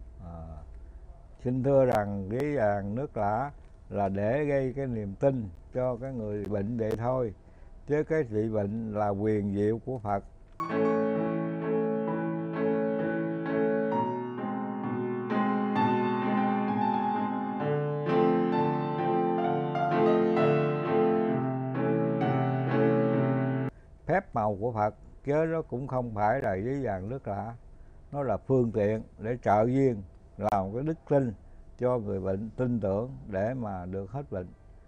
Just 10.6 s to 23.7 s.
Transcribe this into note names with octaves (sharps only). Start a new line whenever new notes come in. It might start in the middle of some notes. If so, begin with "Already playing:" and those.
Already playing: E3 C#6
A3 C#4
C#6
E3
A3 C#4
E3 B5
A3 C#4
E3
A3 C#4
B2 A#5
G#3 C4
B2
G#3 C4
B2 A5
G#3 C4
G5
B2 G#5
A5
G#5
G#3 C4
D3
F3 A3 C4
D3 A5
F3 A3 C4 G5
F5
D3 F#5
F5
F3 A3 C4
D#5
D3 E5
F3 A3 C4
C3
E3 A3 C#4
C3 F#5
E3 A3 C#4
C3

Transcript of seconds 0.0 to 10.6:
À, xin thưa rằng với vàng nước lã là để gây cái niềm tin cho cái người bệnh vậy thôi chứ cái trị bệnh là quyền diệu của Phật